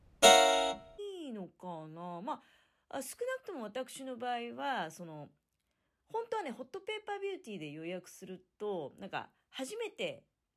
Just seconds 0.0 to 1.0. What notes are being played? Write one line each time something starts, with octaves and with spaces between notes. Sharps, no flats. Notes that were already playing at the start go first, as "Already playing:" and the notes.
C#4 E4 A#4 F5 F#5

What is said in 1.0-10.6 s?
いいのかな。まあ、少なくとも私の場合は、その、本当はね、ホットペーパービューティーで予約すると、なんか、初めて、